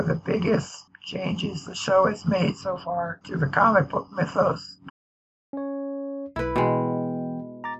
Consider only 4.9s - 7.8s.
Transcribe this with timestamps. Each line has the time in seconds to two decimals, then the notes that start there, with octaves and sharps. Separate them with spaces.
5.53 C#4 C#5
6.36 B1 E4 B4
6.56 B2 E3 G#3 B3 G5
7.64 A#5 D6 A6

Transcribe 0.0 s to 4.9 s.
of the biggest changes the show has made so far to the comic book mythos,